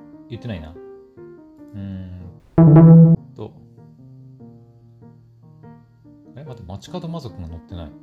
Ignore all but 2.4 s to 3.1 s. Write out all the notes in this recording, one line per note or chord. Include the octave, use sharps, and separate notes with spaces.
E3
D3
E3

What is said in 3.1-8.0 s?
と。え、待って、街角魔族が乗ってない。